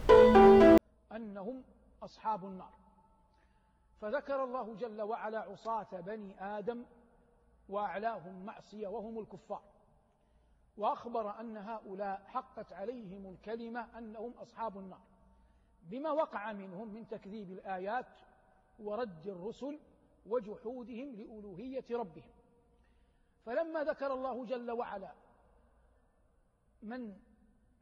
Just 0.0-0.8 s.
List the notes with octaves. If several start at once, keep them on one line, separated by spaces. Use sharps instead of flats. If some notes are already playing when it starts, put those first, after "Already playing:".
A3 B4
G4
E4